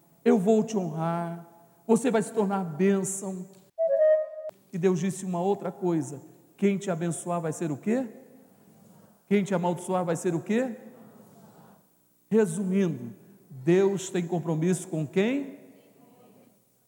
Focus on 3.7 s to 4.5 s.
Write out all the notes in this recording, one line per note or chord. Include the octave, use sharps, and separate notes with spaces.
E5
C#5
D#5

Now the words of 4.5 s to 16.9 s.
E Deus disse uma outra coisa: quem te abençoar vai ser o quê? Quem te amaldiçoar vai ser o quê? Resumindo, Deus tem compromisso com quem?